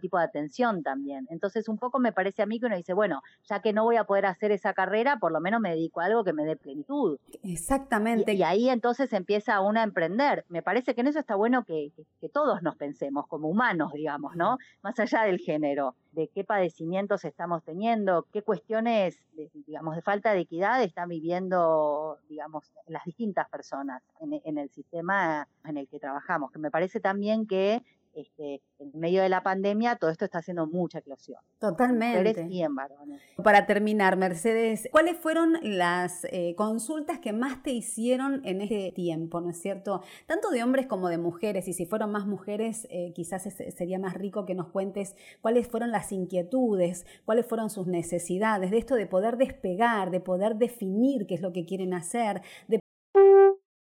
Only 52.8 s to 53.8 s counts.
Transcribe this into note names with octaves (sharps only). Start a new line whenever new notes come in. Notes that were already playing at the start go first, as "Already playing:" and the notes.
G4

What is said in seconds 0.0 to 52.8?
tipo de atención también. Entonces, un poco me parece a mí que uno dice, bueno, ya que no voy a poder hacer esa carrera, por lo menos me dedico a algo que me dé plenitud. Exactamente. Y, ahí entonces empieza uno a emprender. Me parece que en eso está bueno que, que todos nos pensemos como humanos, digamos, ¿no? Más allá del género de qué padecimientos estamos teniendo, qué cuestiones, digamos, de falta de equidad están viviendo, digamos, las distintas personas en, en el sistema en el que trabajamos. Que me parece también que este, en medio de la pandemia todo esto está haciendo mucha eclosión. Totalmente. y en varones. Para terminar, Mercedes, ¿cuáles fueron las eh, consultas que más te hicieron en este tiempo, no es cierto? Tanto de hombres como de mujeres, y si fueron más mujeres, eh, quizás sería más rico que nos cuentes cuáles fueron las inquietudes, cuáles fueron sus necesidades, de esto de poder despegar, de poder definir qué es lo que quieren hacer, de